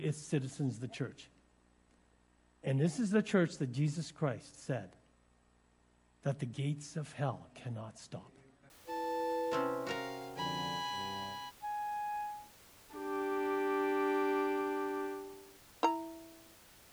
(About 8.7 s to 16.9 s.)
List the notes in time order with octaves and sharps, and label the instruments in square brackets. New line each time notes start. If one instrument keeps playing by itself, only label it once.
[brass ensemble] E4 B4 [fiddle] A5
[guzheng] C3 C4 C#4
[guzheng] F#4 A#4 A#5 [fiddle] F5
[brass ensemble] F2 D3 [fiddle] G#5 B5
[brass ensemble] G2
[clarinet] G#5
[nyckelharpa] D4 G4
[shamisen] E4 A#5